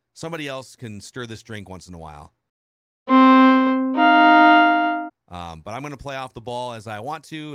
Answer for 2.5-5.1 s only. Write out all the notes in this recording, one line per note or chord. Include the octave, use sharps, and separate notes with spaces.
C4 C5
D#4 F5